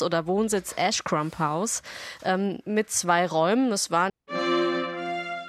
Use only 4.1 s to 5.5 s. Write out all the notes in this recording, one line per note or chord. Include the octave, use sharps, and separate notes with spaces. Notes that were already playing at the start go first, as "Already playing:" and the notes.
F3 C4 D5
F5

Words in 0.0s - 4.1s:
oder Wohnsitz Ashcrump House ähm, mit zwei Räumen. Es war